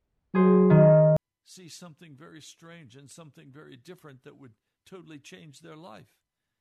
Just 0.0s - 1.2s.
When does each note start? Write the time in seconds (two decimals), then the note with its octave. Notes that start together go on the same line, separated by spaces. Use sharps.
0.35 F#3 G#4 C5
0.70 D#3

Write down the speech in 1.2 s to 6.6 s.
see something very strange and something very different that would totally change their life.